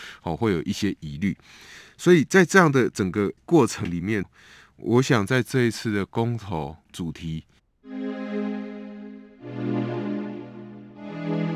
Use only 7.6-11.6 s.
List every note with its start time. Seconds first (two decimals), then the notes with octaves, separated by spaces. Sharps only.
7.81 G#3 C4 G#4
9.37 B2 G#3 D4 F4
10.93 E3 G#3 D4 G#4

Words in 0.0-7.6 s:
哦会有一些疑虑。所以在这样的整个过程里面，我想在这一次的公投主题，